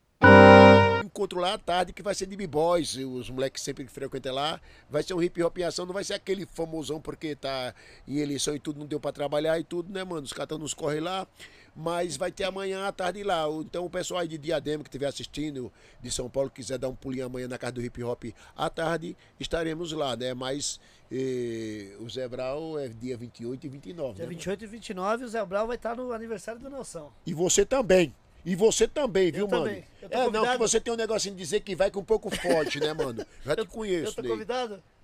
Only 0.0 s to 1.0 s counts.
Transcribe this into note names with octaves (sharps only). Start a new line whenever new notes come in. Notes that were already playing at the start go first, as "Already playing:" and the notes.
G2 G3 C4 A#4 B5 F#6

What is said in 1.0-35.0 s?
encontro lá à tarde que vai ser de b-boys, os moleques sempre que frequentam lá. Vai ser um hip hop em ação, não vai ser aquele famosão porque tá em eleição e tudo, não deu pra trabalhar e tudo, né, mano? Os caras nos corre lá. Mas vai ter amanhã à tarde lá. Então o pessoal aí de Diadema que estiver assistindo, de São Paulo, quiser dar um pulinho amanhã na casa do hip hop à tarde, estaremos lá, né? Mas eh, o Zé Brau é dia 28 e 29, Dia né? 28 e 29, o Zé Brau vai estar no aniversário do Nelson. E você também. E você também, viu, mano? também. Eu tô É, não, convidado? que você tem um negocinho de dizer que vai com um pouco forte, né, mano? Já te Eu conheço, tô Ney. convidado?